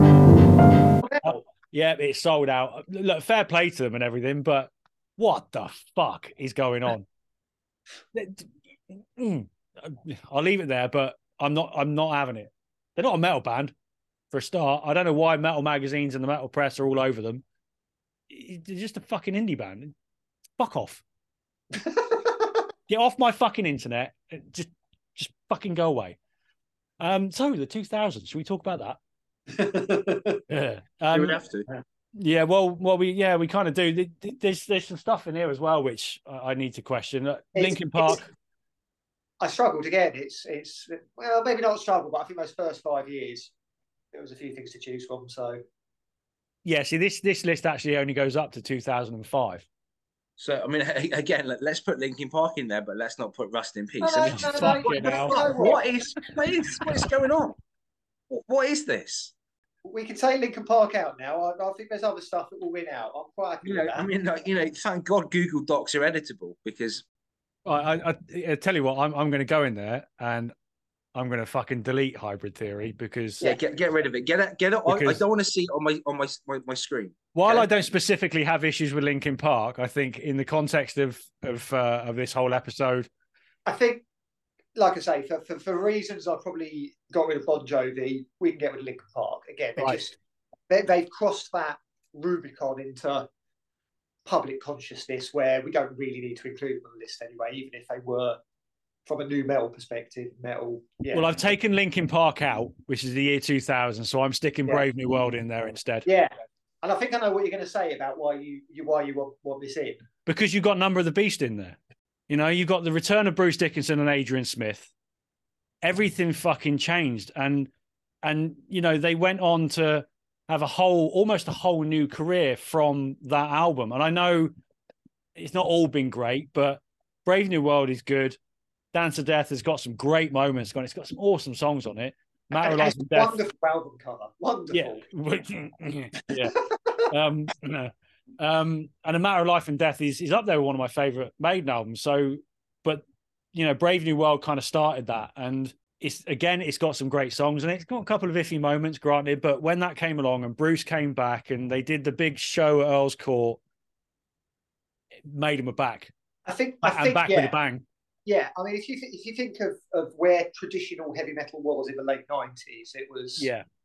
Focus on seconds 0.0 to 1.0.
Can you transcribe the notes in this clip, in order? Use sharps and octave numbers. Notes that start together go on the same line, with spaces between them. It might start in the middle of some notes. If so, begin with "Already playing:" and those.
Already playing: G1 G2 D3 G3
G1 F2 C3 F3 A#3
G2 D3 G#3 F5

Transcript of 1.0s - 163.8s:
out? Yeah, it's sold out. Look, fair play to them and everything, but what the fuck is going on? Mm. I'll leave it there, but I'm not. I'm not having it. They're not a metal band, for a start. I don't know why metal magazines and the metal press are all over them. They're just a fucking indie band. Fuck off. Get off my fucking internet. Just, just fucking go away. Um. So the 2000s. Should we talk about that? Yeah. you Um, would have to. Yeah, well, well, we yeah, we kind of do. Th- th- There's there's some stuff in here as well which I I need to question. Uh, It's- Linkin Park, I struggled again. It's it's well, maybe not struggle, but I think those first five years there was a few things to choose from. So yeah. See, this this list actually only goes up to 2005. So I mean, again, let- let's put Linkin Park in there, but let's not put Rust in Peace. No, I mean, no, no, what, what- what is what is what is going on? What- what is this? We can take Linkin Park out now. I, I think there's other stuff that will win out. I'm quite happy You with know, that. I mean, like, you know, thank God Google Docs are editable because I, I, I, I tell you what, I'm I'm going to go in there and I'm going to fucking delete hybrid theory because yeah, get get rid of it. Get it. Get it. I, I don't want to see it on my on my my, my screen. while Okay. I don't specifically have issues with Linkin Park, I think in the context of of uh, of this whole episode, I think, like I say, for, for, for reasons I probably got rid of Bon Jovi, we can get rid of Linkin Park again. They Right. just they, they've crossed that Rubicon into public consciousness where we don't really need to include them on the list anyway, even if they were from a new metal perspective. Metal, yeah, well, I've taken Linkin Park out, which is the year 2000, so I'm sticking Yeah. Brave New World in there instead yeah. And I think I know what you're going to say about why you, you why you want, want this in. because you've got Number of the Beast in there. You know, you've got the return of Bruce Dickinson and Adrian Smith. Everything fucking changed, and and you know they went on to have a whole, almost a whole new career from that album. And I know it's not all been great, but Brave New World is good. Dance of Death has got some great moments. Going. It's got some awesome songs on it. Matter of Life and Death. wonderful album cover. Wonderful. Yeah, yeah. Um, um, and a matter of life and death is is up there with one of my favorite Maiden albums. So, but you know, Brave New World kind of started that, and it's again, it's got some great songs, and it's got a couple of iffy moments, granted. But when that came along, and Bruce came back, and they did the big show at Earl's Court, it made him a back I think I and think back yeah. with a bang. Yeah, I mean, if you th- if you think of, of where traditional heavy metal was in the late nineties, it was Yeah,